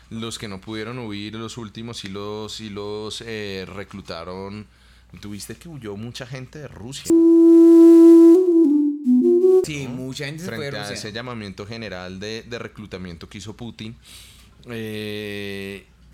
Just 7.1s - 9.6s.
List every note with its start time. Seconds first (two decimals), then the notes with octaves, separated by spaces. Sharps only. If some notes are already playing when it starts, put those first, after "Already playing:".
Already playing: E4
8.35 F#4
8.47 F4
8.52 E4
8.65 C#4
8.70 D4
9.05 B3
9.23 F4
9.40 F#4